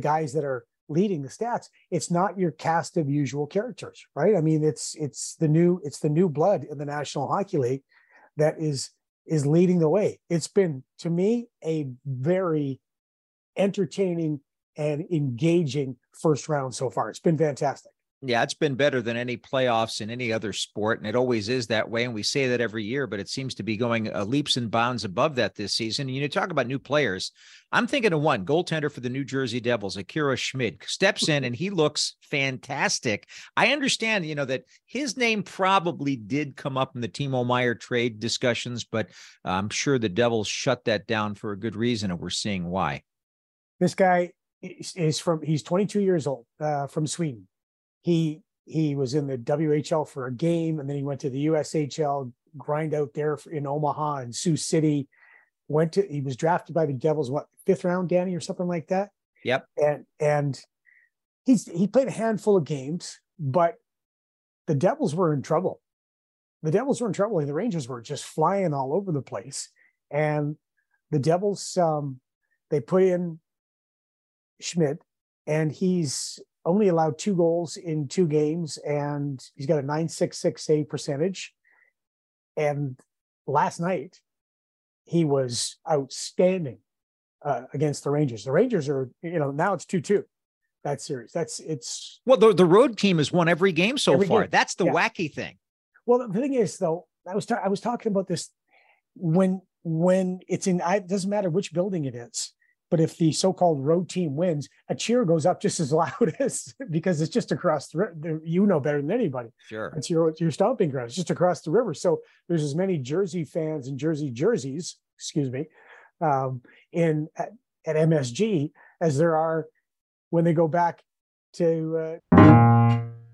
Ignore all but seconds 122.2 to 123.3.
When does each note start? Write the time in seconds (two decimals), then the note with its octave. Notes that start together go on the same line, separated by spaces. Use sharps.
122.32 F2
122.37 G#2
122.43 D#3
122.48 A#2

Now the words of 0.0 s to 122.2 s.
guys that are leading the stats, it's not your cast of usual characters, right? I mean, it's it's the new it's the new blood in the National Hockey League that is is leading the way. It's been to me a very entertaining and engaging first round so far. It's been fantastic. Yeah, it's been better than any playoffs in any other sport, and it always is that way. And we say that every year, but it seems to be going uh, leaps and bounds above that this season. And you talk about new players. I'm thinking of one goaltender for the New Jersey Devils, Akira Schmid, steps in and he looks fantastic. I understand, you know, that his name probably did come up in the Timo Meier trade discussions, but I'm sure the Devils shut that down for a good reason, and we're seeing why. This guy is from he's 22 years old uh, from Sweden he he was in the WHL for a game, and then he went to the USHL, grind out there in Omaha and Sioux City. Went to he was drafted by the Devils, what fifth round, Danny, or something like that. Yep. And and he's he played a handful of games, but the Devils were in trouble. The Devils were in trouble, and the Rangers were just flying all over the place. And the Devils, um, they put in Schmid, and he's only allowed two goals in two games, and he's got a 966 save percentage. And last night, he was outstanding uh, against the Rangers. The Rangers are, you know, now it's 2 2 that series. That's it's well, the, the road team has won every game so every far. Game. That's the yeah. wacky thing. Well, the thing is, though, I was ta- I was talking about this when when it's in. I, it doesn't matter which building it is. But if the so-called road team wins, a cheer goes up just as loud as because it's just across the, the you know better than anybody. Sure, it's your your stomping ground. It's just across the river. So there's as many Jersey fans and Jersey jerseys, excuse me, um, in at, at, MSG as there are when they go back to uh,